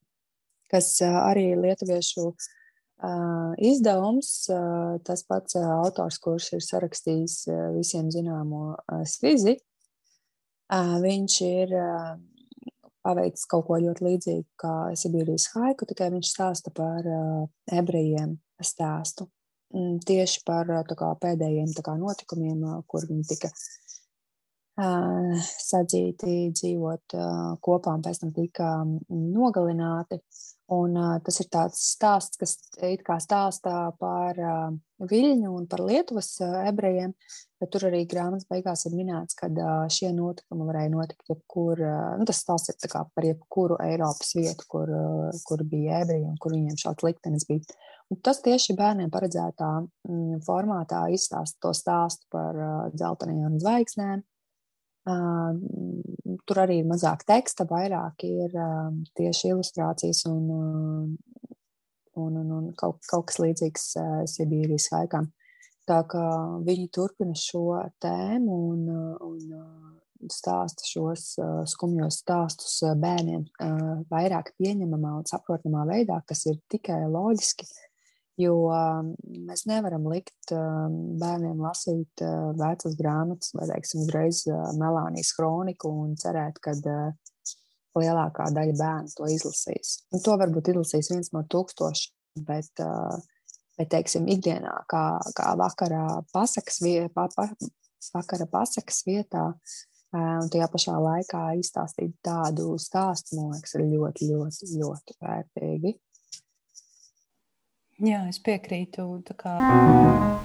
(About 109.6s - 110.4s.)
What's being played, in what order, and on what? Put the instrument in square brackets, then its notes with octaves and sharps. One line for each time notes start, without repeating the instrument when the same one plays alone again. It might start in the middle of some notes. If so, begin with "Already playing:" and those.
Already playing: [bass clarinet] C4
[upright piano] B2
[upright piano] D#2 [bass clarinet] B3
[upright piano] D#2 [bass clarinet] G#3
[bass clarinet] G#3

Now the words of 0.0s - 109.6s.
kas arī lietuviešu uh, Izdevums, tas pats autors, kurš ir sarakstījis visiem zināmo svizi, viņš ir paveicis kaut ko ļoti līdzīgu kā Sibīrijas haiku, tikai viņš stāsta par ebrejiem stāstu. Tieši par kā, pēdējiem kā, notikumiem, kur viņi tika sadzīti dzīvot kopā un pēc tam tika nogalināti. Un, uh, tas ir tāds stāsts, kas it kā stāstā par uh, Viļņu un par Lietuvas uh, ebrejiem, bet tur arī grāmatas beigās ir minēts, ka uh, šie notikumi varēja notikt jebkur. Uh, nu, tas stāsts ir par jebkuru Eiropas vietu, kur, uh, kur bija ebreji un kur viņiem šāds liktenis bija. Un tas tieši bērniem paredzētā mm, formātā izstāsta to stāstu par uh, dzeltenajām zvaigznēm, Tur arī ir mazāk teksta, vairāk ir tieši ilustrācijas un, un, un, un kaut, kaut kas līdzīgs Sibīrijas haikām. Tā kā viņi turpina šo tēmu un, un stāsta šos skumjos stāstus bērniem vairāk pieņemamā un saprotamā veidā, kas ir tikai loģiski Jo um, mēs nevaram likt um, bērniem lasīt uh, vecas grāmatas, vai teiksim, uzreiz uh, Melānijas kroniku un cerēt, ka uh, lielākā daļa bērnu to izlasīs. Un to varbūt izlasīs viens no tūkstošiem, bet, bet teiksim, ikdienā, kā, kā vakarā pasakas, vie, pa, pa, vakara pasakas vietā, un tajā pašā laikā izstāstīt tādu stāstu, man liekas, ir ļoti, ļoti, ļoti vērtīgi. Jā, es piekrītu